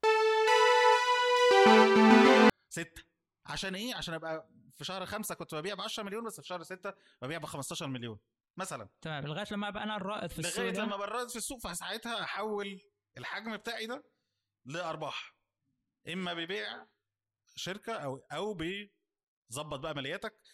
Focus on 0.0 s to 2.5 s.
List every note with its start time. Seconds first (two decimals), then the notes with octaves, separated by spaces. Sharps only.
0.03 A4 A5
0.47 B4 B5
0.92 B4 B5
1.36 B4 B5
1.51 G4 G5
1.66 A3 A4
1.81 G4
1.96 A3 A4
2.10 B3 B4
2.25 C4 C5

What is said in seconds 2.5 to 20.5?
ستة. عشان إيه؟ عشان أبقى في شهر خمسة كنت ببيع ب 10 مليون بس في شهر ستة ببيع ب 15 مليون مثلا. تمام لغاية لما أبقى أنا الرائد في السوق لغاية ده. لما برد في السوق فساعتها احول الحجم بتاعي ده لأرباح. إما ببيع شركة أو أو بظبط بقى مالياتك